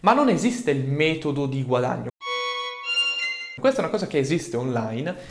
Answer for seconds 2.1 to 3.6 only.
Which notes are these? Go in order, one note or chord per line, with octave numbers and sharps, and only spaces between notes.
B4 C#6
F6 F7
C7